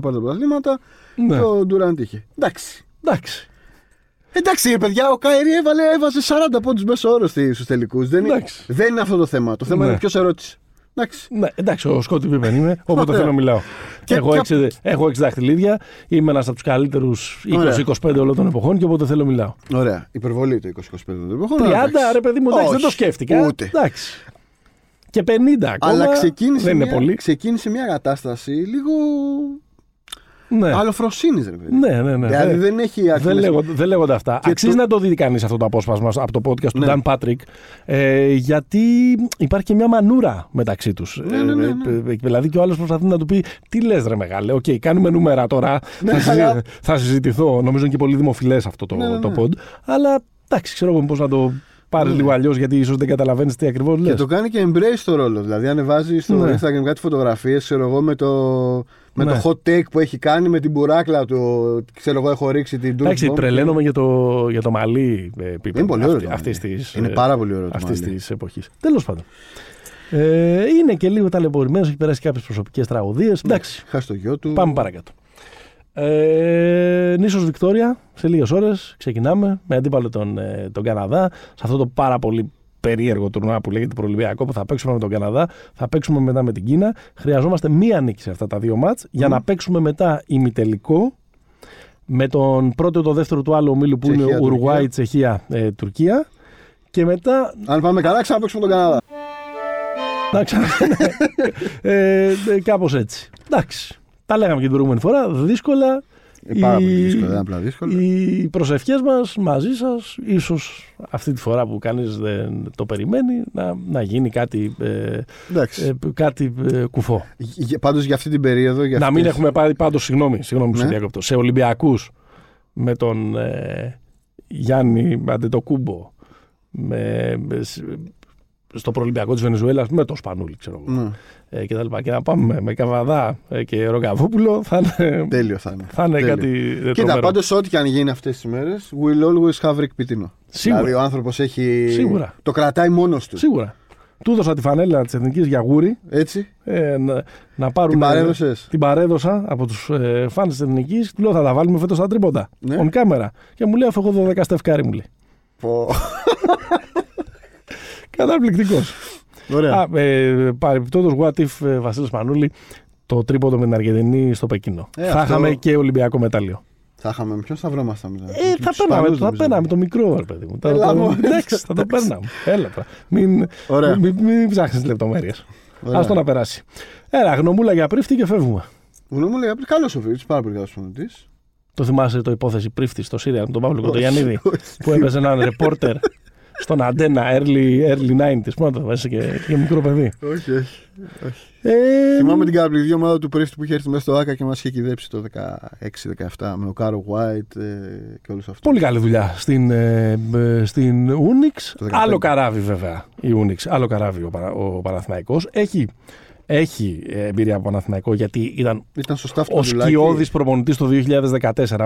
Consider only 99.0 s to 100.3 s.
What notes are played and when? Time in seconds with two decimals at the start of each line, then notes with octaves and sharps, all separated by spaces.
99.10 D4 D5
99.53 A4 D5 E5
99.95 C4 D#5 A5 C6